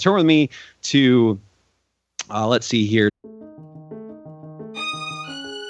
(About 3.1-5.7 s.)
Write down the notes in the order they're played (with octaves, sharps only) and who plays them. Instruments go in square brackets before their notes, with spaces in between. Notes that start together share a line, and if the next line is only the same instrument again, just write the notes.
[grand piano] A3
D#4
D#3
D#3
A3
D#4
D#3
D#3
A3
[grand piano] D#4 [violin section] D#6
[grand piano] D#3
D#3
[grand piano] C#4 [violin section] F#6
[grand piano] G#4